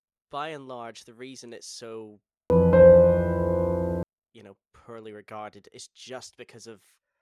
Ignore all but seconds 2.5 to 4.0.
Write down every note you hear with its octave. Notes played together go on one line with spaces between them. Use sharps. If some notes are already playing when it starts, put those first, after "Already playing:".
Already playing: F2 E3 B4
C5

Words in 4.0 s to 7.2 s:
you know, poorly regarded is just because of